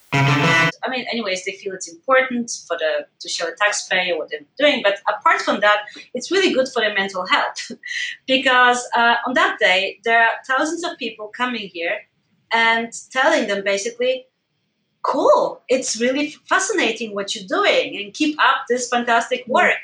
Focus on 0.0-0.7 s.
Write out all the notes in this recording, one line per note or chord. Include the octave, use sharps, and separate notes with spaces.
C#3
D3
E3